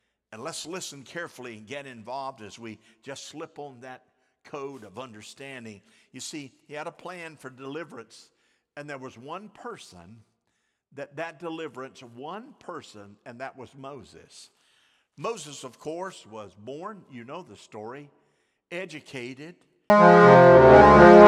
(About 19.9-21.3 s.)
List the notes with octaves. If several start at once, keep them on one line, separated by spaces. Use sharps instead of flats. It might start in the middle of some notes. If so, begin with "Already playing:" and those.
Already playing: G#3
F3
C3
D2
G#3
F3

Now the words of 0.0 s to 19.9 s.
And let's listen carefully and get involved as we just slip on that code of understanding. You see, he had a plan for deliverance, and there was one person that that deliverance, one person, and that was Moses. Moses, of course, was born, you know the story, educated,